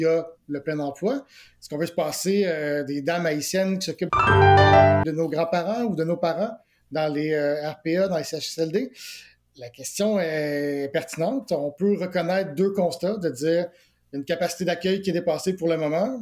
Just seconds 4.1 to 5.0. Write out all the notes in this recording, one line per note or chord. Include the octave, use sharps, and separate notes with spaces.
D6
E6
G2 D3 G3 G6
G5
D5
G5
E5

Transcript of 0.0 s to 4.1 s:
y a le plein emploi? Est-ce qu'on veut se passer euh, des dames haïtiennes qui s'occupent